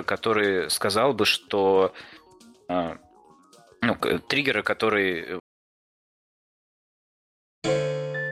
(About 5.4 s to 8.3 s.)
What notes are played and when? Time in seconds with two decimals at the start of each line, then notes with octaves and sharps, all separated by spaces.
7.64 D3 A3 C#4 E4 C5
8.14 A6